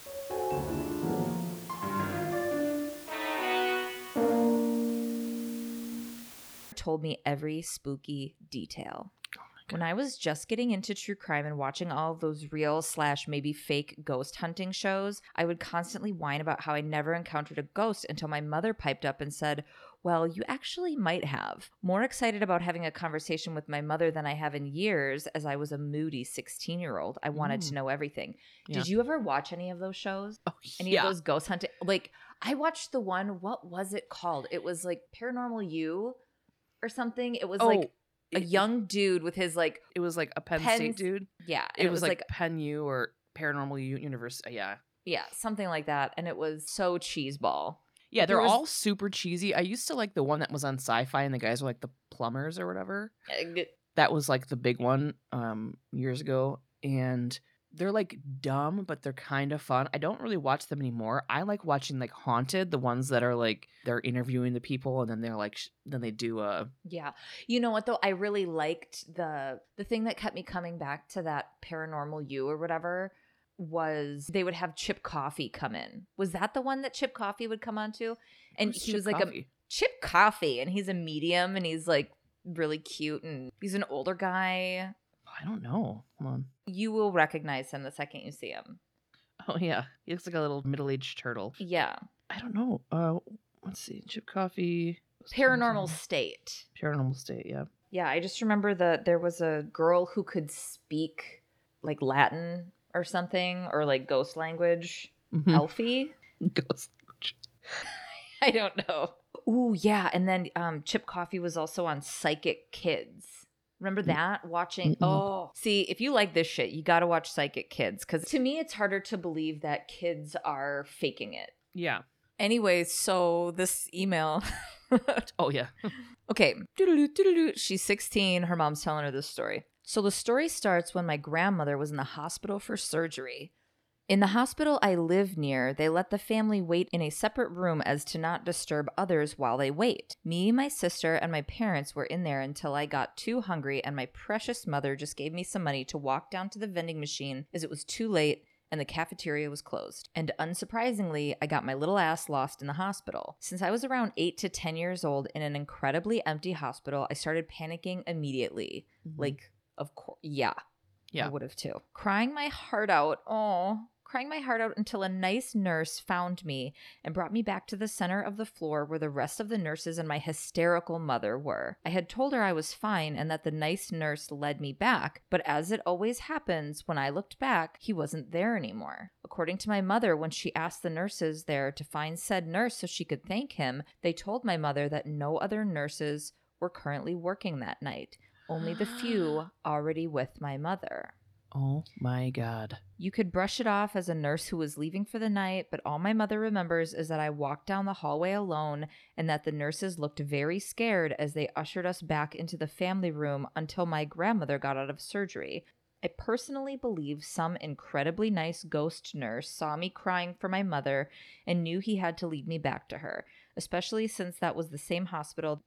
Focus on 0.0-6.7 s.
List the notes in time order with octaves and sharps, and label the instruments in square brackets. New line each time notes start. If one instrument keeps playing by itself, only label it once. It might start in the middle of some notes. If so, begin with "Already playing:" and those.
[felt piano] C#5
F#4 A4 C5 G#5
F#1 D2 E7
G#3 D4 E4 F4
A2 F3 F#3 G#3 A#3 B3
F3
[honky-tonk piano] C6
G2
G#1
F4
D5
D4
[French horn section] A2 A3 D#4
B3 F#4
[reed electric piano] A#3 D4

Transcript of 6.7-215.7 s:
told me every spooky detail. When I was just getting into true crime and watching all of those real slash maybe fake ghost hunting shows, I would constantly whine about how I never encountered a ghost until my mother piped up and said, Well, you actually might have. More excited about having a conversation with my mother than I have in years, as I was a moody 16 year old. I wanted to Mm. know everything. Yeah. Did you ever watch any of those shows? Oh, Any yeah. of those ghost hunting? Like, I watched the one, what was it called? It was like Paranormal You or something. It was oh, like a young dude with his like It was like a Penn Penn- State dude. yeah and It, was, like, Penn U or Paranormal U University. Yeah. yeah something like that and it was so cheeseball Yeah, they're There was- all super cheesy. I used to like the one that was on sci-fi and the guys were like the plumbers or whatever. Uh, that was like the big one um years ago and they're like dumb but they're kind of fun. I don't really watch them anymore. I like watching like haunted the ones that are like they're interviewing the people and then they're like sh- then they do a yeah. You know what though? I really liked the the thing that kept me coming back to that paranormal you or whatever was they would have chip coffee come in. Was that the one that chip coffee would come on to and Who's he Chip was like a chip coffee and he's a medium and he's like really cute and he's an older guy i don't know hold on you will recognize him the second you see him oh yeah he looks like a little middle-aged turtle yeah i don't know uh let's see chip coffee paranormal state paranormal state yeah Yeah, I just remember that there was a girl who could speak like Latin or something or like ghost language. Mhm. Elfie? Ghost- language. I don't know. Ooh, yeah. And then um Chip Coffee was also on Psychic Kids. Remember that? Watching. Mm-mm. Oh, see, if you like this shit, you got to watch Psychic Kids because to me, it's harder to believe that kids are faking it. yeah Anyway, so this email. oh yeah Okay. She's 16. Her mom's telling her this story. So the story starts when my grandmother was in the hospital for surgery. In the hospital I live near, they let the family wait in a separate room as to not disturb others while they wait. Me, my sister, and my parents were in there until I got too hungry, and my precious mother just gave me some money to walk down to the vending machine as it was too late and the cafeteria was closed. And unsurprisingly, I got my little ass lost in the hospital. Since I was around 8 to 10 years old in an incredibly empty hospital, I started panicking immediately. Mhm. Like, of course, yeah. Yeah. I would have too. Crying my heart out. Oh, crying my heart out until a nice nurse found me and brought me back to the center of the floor where the rest of the nurses and my hysterical mother were. I had told her I was fine and that the nice nurse led me back, but as it always happens, when I looked back, he wasn't there anymore. According to my mother, when she asked the nurses there to find said nurse so she could thank him, they told my mother that no other nurses were currently working that night, only the few already with my mother. Oh my god. You could brush it off as a nurse who was leaving for the night, but all my mother remembers is that I walked down the hallway alone and that the nurses looked very scared as they ushered us back into the family room until my grandmother got out of surgery. I personally believe some incredibly nice ghost nurse saw me crying for my mother and knew he had to lead me back to her, especially since that was the same hospital